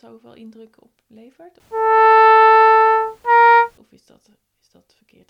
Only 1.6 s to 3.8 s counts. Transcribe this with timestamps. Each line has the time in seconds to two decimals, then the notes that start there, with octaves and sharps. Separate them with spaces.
1.73 A4
3.27 A#4